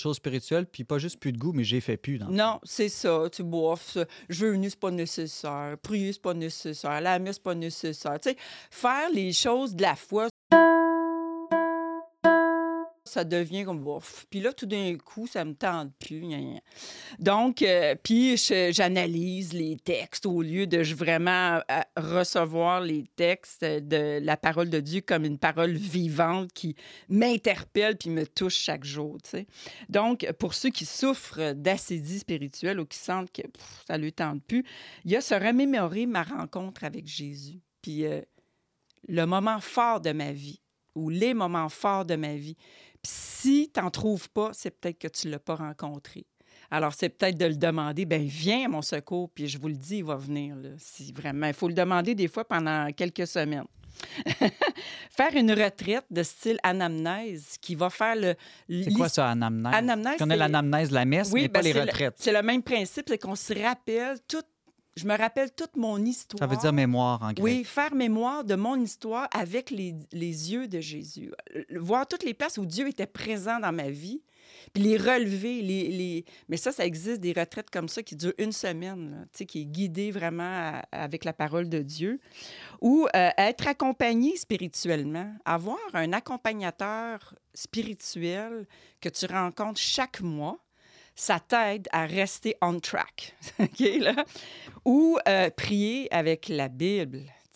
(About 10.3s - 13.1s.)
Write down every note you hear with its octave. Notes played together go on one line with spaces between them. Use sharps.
E4
E4
E4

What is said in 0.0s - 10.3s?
choses spirituelles, puis pas juste plus de goût, mais j'ai fait plus. Dans Non, c'est ça. Tu bois, je veux venir, c'est pas nécessaire. Prier, c'est pas nécessaire. La messe, c'est pas nécessaire. Tu sais, faire les choses de la foi,